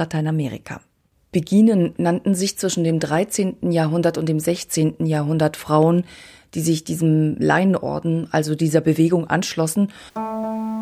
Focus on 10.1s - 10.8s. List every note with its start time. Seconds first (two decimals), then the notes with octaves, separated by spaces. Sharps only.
10.16 A3
10.43 A3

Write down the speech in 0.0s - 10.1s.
Lateinamerika. Beginen nannten sich zwischen dem 13. Jahrhundert und dem 16. Jahrhundert Frauen, die sich diesem Laienorden, also dieser Bewegung anschlossen